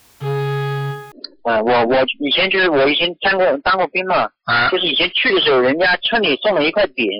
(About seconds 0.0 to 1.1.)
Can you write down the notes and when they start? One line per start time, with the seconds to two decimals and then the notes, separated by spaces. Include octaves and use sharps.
0.21 C#3 G#4